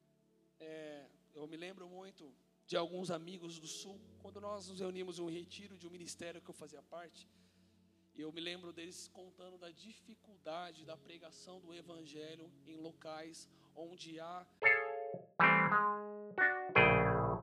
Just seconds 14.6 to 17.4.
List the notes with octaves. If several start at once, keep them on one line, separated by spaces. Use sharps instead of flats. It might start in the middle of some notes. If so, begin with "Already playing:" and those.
G#4 A4 C#5 F5
E3 G3 A3 C4
G#3
D4 F#4
A#1 A2 C#3 A3 G#4 G5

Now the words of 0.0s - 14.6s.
É, eu me lembro muito de alguns amigos do Sul, quando nós nos reunimos em um retiro de um ministério que eu fazia parte. Eu me lembro deles contando da dificuldade da pregação do Evangelho em locais onde há